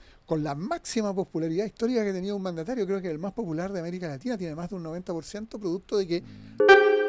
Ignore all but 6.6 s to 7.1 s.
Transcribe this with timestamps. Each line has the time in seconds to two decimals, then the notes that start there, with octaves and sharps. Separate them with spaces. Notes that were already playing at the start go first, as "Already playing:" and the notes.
Already playing: D#4 G#4 C5
6.69 G4